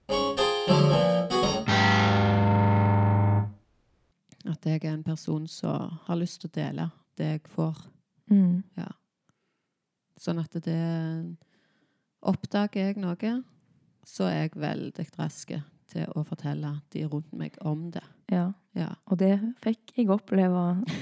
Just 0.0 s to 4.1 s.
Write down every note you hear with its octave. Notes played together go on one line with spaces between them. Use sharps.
G#2 C#4 C#6
F4 G#4 C5 G5 A5
D3 F3 F#3 G#3 E4
A#2 E3 F3
B3 F#4 G#4 G#5
C#2 A2 D#5 A#5
G#2 G4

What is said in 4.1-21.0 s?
At jeg er en person som har lyst til å dele det jeg får. Mm. Sånn at det Oppdager jeg noe, så er jeg veldig rask til å fortelle de rundt meg om det. ja. Ja. Og det fikk jeg oppleve